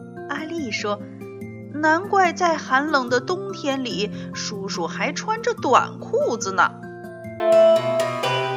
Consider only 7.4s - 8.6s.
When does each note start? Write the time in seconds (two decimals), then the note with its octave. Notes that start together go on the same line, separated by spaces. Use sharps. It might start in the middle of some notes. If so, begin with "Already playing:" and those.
Already playing: A3 F4
7.52 E4
7.76 B2
8.00 B2
8.23 C3 G4 B4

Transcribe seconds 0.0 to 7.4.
阿丽说：“难怪在寒冷的冬天里，叔叔还穿着短裤子呢。